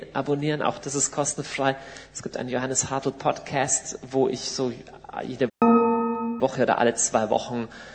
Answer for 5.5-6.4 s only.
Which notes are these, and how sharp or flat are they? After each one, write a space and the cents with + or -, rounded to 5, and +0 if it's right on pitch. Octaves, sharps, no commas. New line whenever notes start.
A#3 +0 A5 +35 D#6 +30